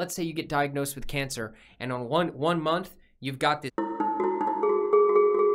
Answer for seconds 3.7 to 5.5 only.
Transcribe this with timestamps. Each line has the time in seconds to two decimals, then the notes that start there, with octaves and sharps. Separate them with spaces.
3.78 E4
4.00 D#4
4.20 F#4
4.24 E4
4.41 D#4
4.47 E4
4.63 G#4
4.69 F#4
4.93 G#4
5.09 F#4
5.16 G#4
5.35 F#4
5.39 G#4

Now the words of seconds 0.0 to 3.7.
Let's say you get diagnosed with cancer, and on one one month you've got the